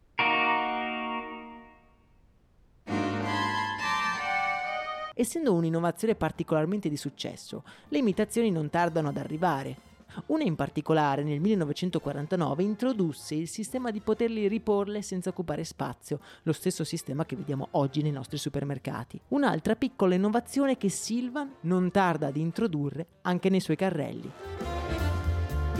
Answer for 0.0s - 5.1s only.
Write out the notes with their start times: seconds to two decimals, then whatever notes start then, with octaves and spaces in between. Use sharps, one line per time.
0.19 A#3 D#4 F#4 A#4
2.87 G#2 A#3 D4 D#4 F4 F#4
3.24 A5 B5 C6 G#6
3.79 A5 A#5 C6 D6 E6 G6
4.16 D5 F#5 G5
4.65 D#5